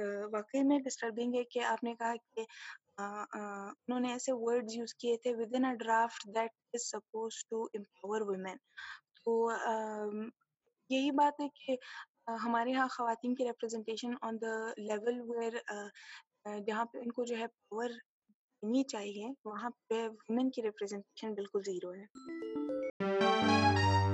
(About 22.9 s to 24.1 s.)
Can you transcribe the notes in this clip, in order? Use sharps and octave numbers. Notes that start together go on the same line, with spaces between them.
G3
A3 G5
G2 G5
G#5
G2
A#5
G2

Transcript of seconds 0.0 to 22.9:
واقعی میں ڈسٹربنگ ہے کہ آپ نے کہا کہ انہوں نے ایسے ورڈز یوز کیے تھے with in a draft that is supposed to empower women تو یہی بات ہے کہ ہمارے یہاں خواتین کی representation on the level where جہاں پہ ان کو جو ہے پاور دینی چاہیے، وہاں پہ وومن کی ریپرزنٹیشن بالکل زیرو ہے۔